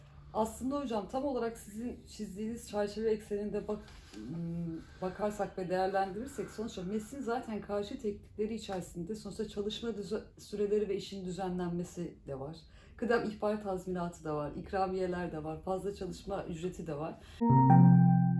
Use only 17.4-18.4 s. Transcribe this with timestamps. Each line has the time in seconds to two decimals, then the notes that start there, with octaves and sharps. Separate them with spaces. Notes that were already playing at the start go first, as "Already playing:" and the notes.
Already playing: A#3 A#5
17.50 C3
17.70 F3 G5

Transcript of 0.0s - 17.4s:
Aslında hocam tam olarak sizin çizdiğiniz çerçeve ekseninde bak, bakarsak ve değerlendirirsek sonuçta MES'in zaten karşı teklifleri içerisinde sonuçta çalışma süreleri ve işin düzenlenmesi de var. Kıdem ihbar tazminatı da var, ikramiyeler de var, fazla çalışma ücreti de var.